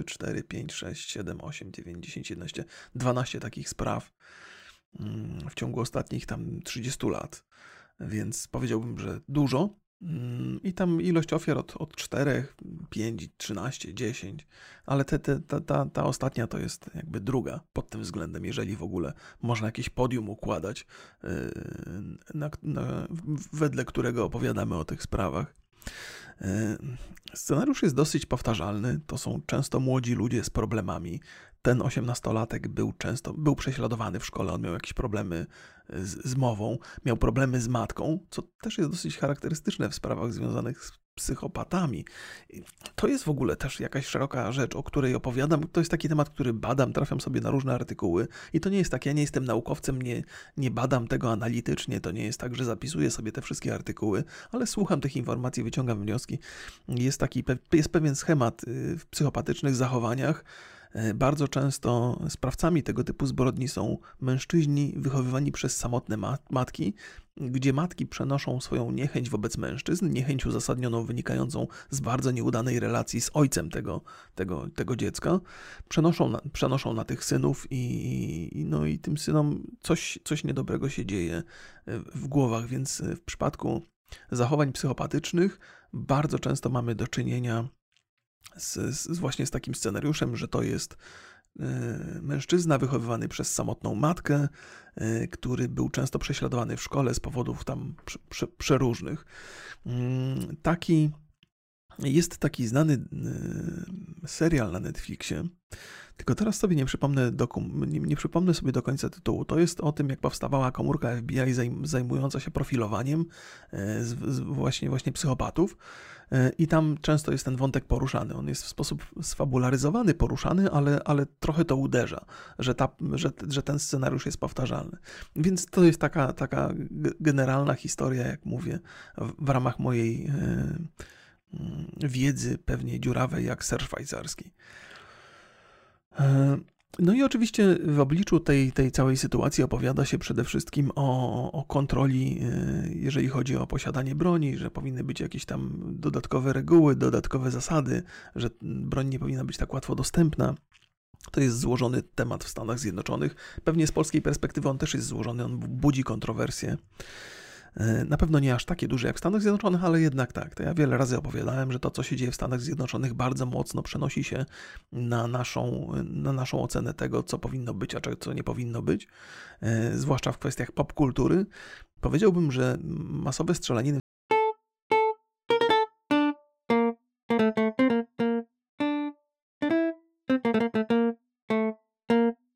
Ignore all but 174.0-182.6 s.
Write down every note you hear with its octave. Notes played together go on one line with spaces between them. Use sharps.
A4
A4
A#4
A#4
A4
D4
A#3
A#3
A3
A3
C4
A#3
A#3
D4
D4
E4
C4
A#3
A3
A#3
A3
A#3
A3
A#3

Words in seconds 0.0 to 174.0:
cztery, pięć, sześć, siedem, osiem, dziewięć, dziesięć, jedenaście, dwanaście takich spraw w ciągu ostatnich tam 30 lat. Więc powiedziałbym, że dużo. I tam ilość ofiar od, od 4, 5, 13, 10, ale te, te, ta, ta, ta ostatnia to jest jakby druga pod tym względem, jeżeli w ogóle można jakieś podium układać, yy, na, na, wedle którego opowiadamy o tych sprawach. E, scenariusz jest dosyć powtarzalny. To są często młodzi ludzie z problemami. Ten osiemnastolatek był często był prześladowany w szkole, on miał jakieś problemy z, z mową, miał problemy z matką, co też jest dosyć charakterystyczne w sprawach związanych z psychopatami. To jest w ogóle też jakaś szeroka rzecz, o której opowiadam. To jest taki temat, który badam, trafiam sobie na różne artykuły i to nie jest tak, ja nie jestem naukowcem, nie, nie badam tego analitycznie, to nie jest tak, że zapisuję sobie te wszystkie artykuły, ale słucham tych informacji, wyciągam wnioski. Jest taki, jest pewien schemat y, w psychopatycznych zachowaniach, bardzo często sprawcami tego typu zbrodni są mężczyźni wychowywani przez samotne matki, gdzie matki przenoszą swoją niechęć wobec mężczyzn, niechęć uzasadnioną wynikającą z bardzo nieudanej relacji z ojcem tego, tego, tego dziecka, przenoszą na, przenoszą na tych synów i, no i tym synom coś, coś niedobrego się dzieje w głowach, więc w przypadku zachowań psychopatycznych bardzo często mamy do czynienia z, z, właśnie z takim scenariuszem, że to jest e, mężczyzna wychowywany przez samotną matkę, e, który był często prześladowany w szkole z powodów tam przeróżnych. Mm, taki jest taki znany e, serial na Netflixie, tylko teraz sobie nie przypomnę, nie, nie, przypomnę sobie do końca tytułu. To jest o tym, jak powstawała komórka FBI zajmująca się profilowaniem z, z właśnie, właśnie psychopatów. E, I tam często jest ten wątek poruszany. On jest w sposób sfabularyzowany, poruszany, ale, ale trochę to uderza, że, ta, że, że ten scenariusz jest powtarzalny. Więc to jest taka, taka generalna historia, jak mówię, w, w ramach mojej e, mm, wiedzy, pewnie dziurawej, jak ser szwajcarski. E, no i oczywiście w obliczu tej, tej całej sytuacji opowiada się przede wszystkim o, o kontroli, y, jeżeli chodzi o posiadanie broni, że powinny być jakieś tam dodatkowe reguły, dodatkowe zasady, że broń nie powinna być tak łatwo dostępna. To jest złożony temat w Stanach Zjednoczonych. Pewnie z polskiej perspektywy on też jest złożony, on budzi kontrowersje. E, na pewno nie aż takie duże jak w Stanach Zjednoczonych, ale jednak tak. To ja wiele razy opowiadałem, że to, co się dzieje w Stanach Zjednoczonych, bardzo mocno przenosi się na naszą, na naszą ocenę tego, co powinno być, a co nie powinno być, e, zwłaszcza w kwestiach popkultury. Powiedziałbym, że masowe strzelaniny